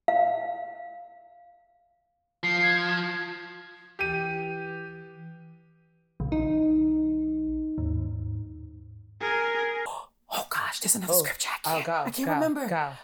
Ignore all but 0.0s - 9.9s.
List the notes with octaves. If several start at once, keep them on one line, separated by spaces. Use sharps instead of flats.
F5
F3 C7
G#6
E3 G4 D#7
A#1 C#3
A#1 D#4
D#2 G#2
G#4 A#4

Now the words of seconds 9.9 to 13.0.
Oh gosh, there's another oh, scripture. I Oh, can't, go, I can't remember.